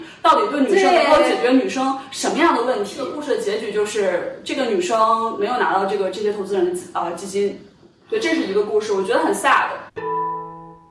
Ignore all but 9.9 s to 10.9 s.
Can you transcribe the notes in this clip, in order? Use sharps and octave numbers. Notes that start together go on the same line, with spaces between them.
E3 A4 B4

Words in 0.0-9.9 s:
到底对女生能够解决女生什么样的问题。这个故事的结局就是这个女生没有拿到这个这些投资人的呃基金，对，这是一个故事，我觉得很 sad。